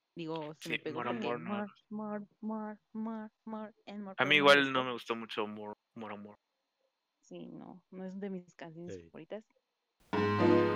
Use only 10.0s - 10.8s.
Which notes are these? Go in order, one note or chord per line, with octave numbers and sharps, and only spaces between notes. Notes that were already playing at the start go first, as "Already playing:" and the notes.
G#2
F3 B3 D#4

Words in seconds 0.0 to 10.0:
Digo, se me pegó more, more, more, more, more, more, A mí igual no me gustó mucho More, More, More. Sí, no, no es de mis canciones favoritas.